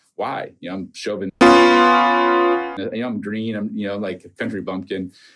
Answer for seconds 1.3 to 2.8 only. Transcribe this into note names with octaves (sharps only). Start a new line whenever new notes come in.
B3 C#4 F4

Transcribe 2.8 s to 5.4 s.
You know, I'm green. I'm you know like a country bumpkin.